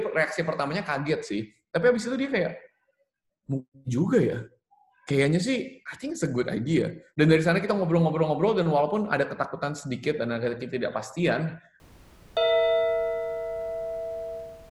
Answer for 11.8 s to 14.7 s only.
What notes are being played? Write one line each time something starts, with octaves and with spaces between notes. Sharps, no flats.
A#4 E5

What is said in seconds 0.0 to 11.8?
reaksi pertamanya kaget sih. Tapi abis itu dia kayak mungkin juga ya. Kayaknya sih I think it's a good idea. Dan dari sana kita ngobrol-ngobrol-ngobrol dan walaupun ada ketakutan sedikit dan ada ketidakpastian